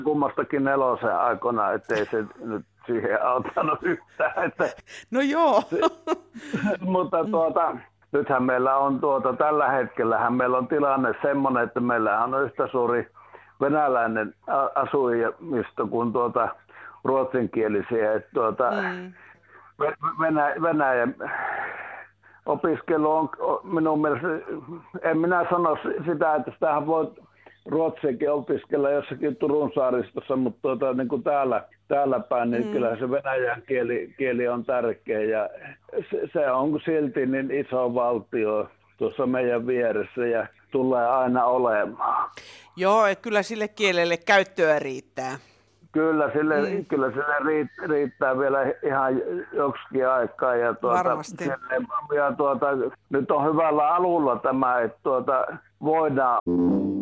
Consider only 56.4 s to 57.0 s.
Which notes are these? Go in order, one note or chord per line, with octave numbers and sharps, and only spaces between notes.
F2
F2
G2